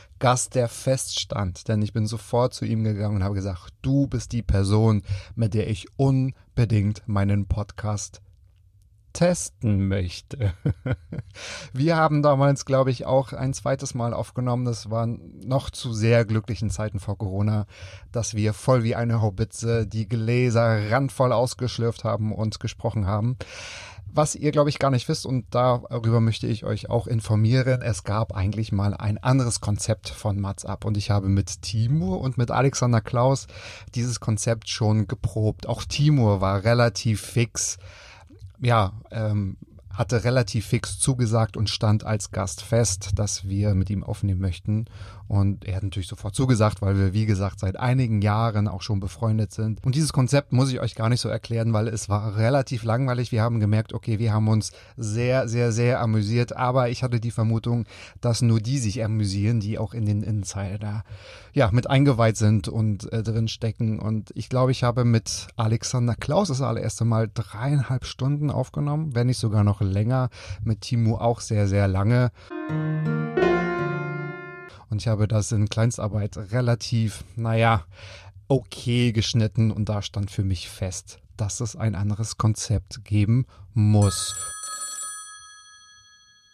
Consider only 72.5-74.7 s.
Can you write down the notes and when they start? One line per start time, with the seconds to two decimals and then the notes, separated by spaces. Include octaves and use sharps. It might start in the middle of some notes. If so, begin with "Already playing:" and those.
Already playing: D#4 F4
72.69 D#3
73.05 A#3
73.37 F#4
73.42 F3 F4
73.78 D3